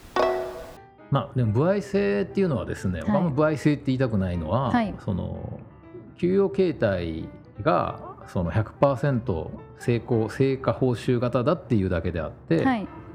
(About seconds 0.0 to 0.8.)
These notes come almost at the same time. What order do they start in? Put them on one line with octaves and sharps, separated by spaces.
F#4 D#5 E5